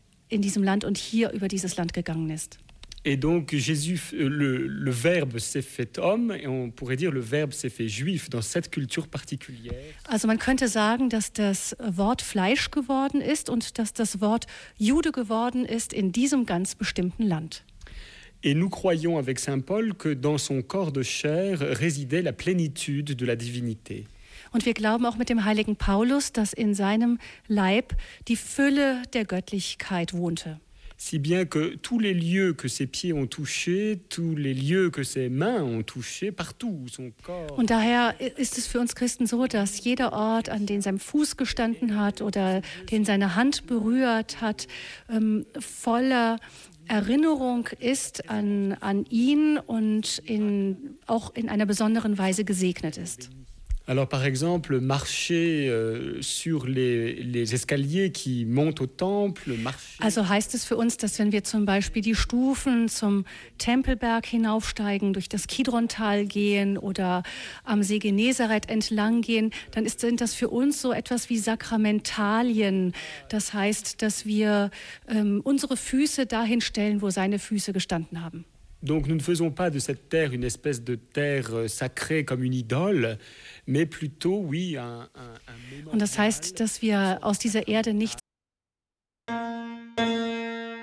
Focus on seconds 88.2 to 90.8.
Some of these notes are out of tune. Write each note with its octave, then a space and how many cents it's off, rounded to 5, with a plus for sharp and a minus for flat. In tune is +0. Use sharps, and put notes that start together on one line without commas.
A#3 -10
A#3 -30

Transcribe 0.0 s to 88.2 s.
in diesem Land und hier über dieses Land gegangen ist. Et donc Jésus, euh, le, le Verbe s'est fait homme, et on pourrait dire le Verbe s'est fait juif dans cette culture particulière. Also man könnte sagen, dass das Wort Fleisch geworden ist und dass das Wort Jude geworden ist in diesem ganz bestimmten Land. Et nous croyons avec Saint Paul que dans son corps de chair résidait la plénitude de la divinité. Und wir glauben auch mit dem heiligen Paulus, dass in seinem Leib die Fülle der Göttlichkeit wohnte. si bien que tous les lieux que ses pieds ont touchés, tous les lieux que ses mains ont touchés, partout son corps. Und daher ist es für uns Christen so, dass jeder Ort, an den sein Fuß gestanden hat oder den seine Hand berührt hat, ähm, voller Erinnerung ist an, an ihn und in, auch in einer besonderen Weise gesegnet ist. Alors par exemple, marcher euh, sur les, les, escaliers qui montent au temple, marcher. Also heißt es für uns, dass wenn wir zum Beispiel die Stufen zum Tempelberg hinaufsteigen, durch das Kidrontal gehen oder am See Genezareth entlang gehen, dann ist, sind das für uns so etwas wie Sakramentalien. Das heißt, dass wir ähm, unsere Füße dahin stellen, wo seine Füße gestanden haben. Donc nous ne faisons pas de cette terre une espèce de terre euh, sacrée comme une idole, mais plutôt, oui, un, un, un Und das heißt, dass wir aus dieser Erde nicht